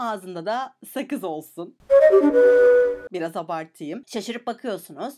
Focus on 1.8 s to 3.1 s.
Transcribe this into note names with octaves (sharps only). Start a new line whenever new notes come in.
C#5
D#5
G4
D4
B4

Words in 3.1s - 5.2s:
Biraz abartayım. Şaşırıp bakıyorsunuz.